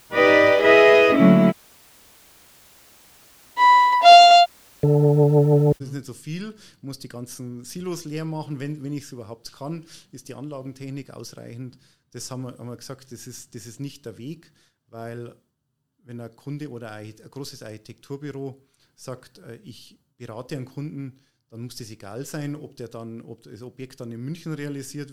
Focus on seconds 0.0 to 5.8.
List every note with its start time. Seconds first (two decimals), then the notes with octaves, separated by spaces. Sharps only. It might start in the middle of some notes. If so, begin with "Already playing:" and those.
0.13 D#4 G4 B4 D5 D#5
0.62 E4 G#4 B4 D#5 E5
1.16 D3 F#3 A3 A#3 C#4 E4
3.58 B5
4.03 F5
4.83 D3